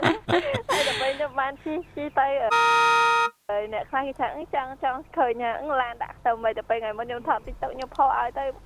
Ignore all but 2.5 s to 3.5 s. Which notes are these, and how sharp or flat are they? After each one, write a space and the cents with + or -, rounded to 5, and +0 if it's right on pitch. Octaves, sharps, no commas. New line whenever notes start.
A#4 +0 D#6 +15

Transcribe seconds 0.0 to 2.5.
បានជីជីទៅ